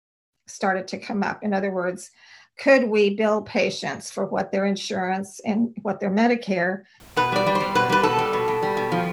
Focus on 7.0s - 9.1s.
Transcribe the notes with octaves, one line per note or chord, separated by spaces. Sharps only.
B2 B4
G3 D5
G3
C5
G3
B2 B4
G3 B4
B2 A4
G3
B2
B2
G3
B2
F3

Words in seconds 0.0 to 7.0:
started to come up. In other words, could we bill patients for what their insurance and what their Medicare